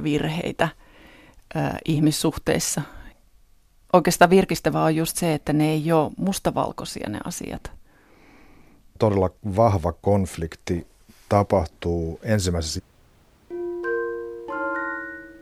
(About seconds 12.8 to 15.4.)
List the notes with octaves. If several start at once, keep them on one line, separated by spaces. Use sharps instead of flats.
F4
A#4 C6 G6
D#4 E4 C#5 A5 C6 F6
F#6 A#6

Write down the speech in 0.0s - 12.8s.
virheitä. äh, ihmissuhteissa. Oikeastaan virkistävää on just se, että ne ei ole mustavalkoisia ne asiat. Todella vahva konflikti tapahtuu ensimmäisessä